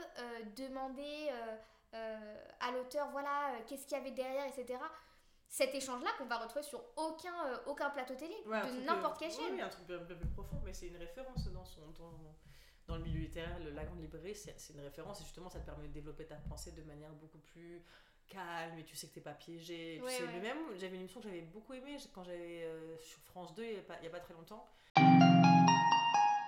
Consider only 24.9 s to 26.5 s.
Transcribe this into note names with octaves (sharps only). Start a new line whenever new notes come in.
F2 C3 D#3 G5
F5
G#5
A#5
A#5
G#5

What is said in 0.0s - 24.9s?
euh, demander à l'auteur, voilà, qu'est-ce qu'il y avait derrière, etc. Cet échange-là qu'on va retrouver sur aucun, euh, aucun plateau télé, Ouais, de n'importe euh, quelle oui, chaîne. Oui, un truc un peu plus profond, mais c'est une référence dans, son, dans, dans le milieu littéraire. le- La Grande Librairie, c'est une référence et justement, ça te permet de développer ta pensée de manière beaucoup plus calme et tu sais que t'es pas piégé. Ouais, même, j'avais une émission que j'avais beaucoup aimée quand j'avais euh, sur France 2 il y, a pas, il y a pas très longtemps.